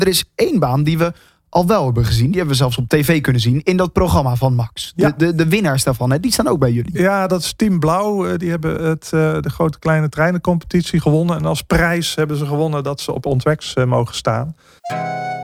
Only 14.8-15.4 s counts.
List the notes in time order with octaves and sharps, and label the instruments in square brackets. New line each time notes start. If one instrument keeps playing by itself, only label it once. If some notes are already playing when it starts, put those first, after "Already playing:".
[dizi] F5
[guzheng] C3 E3 G#3 [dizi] F#5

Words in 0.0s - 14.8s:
Er is één baan die we al wel hebben gezien. Die hebben we zelfs op tv kunnen zien in dat programma van Max. De, Ja. de, de winnaars daarvan, hè, die staan ook bij jullie. Ja, dat is Team Blauw. Eh, Die hebben het, eh, de grote kleine treinencompetitie gewonnen. En als prijs hebben ze gewonnen dat ze op Ontwex eh, mogen staan.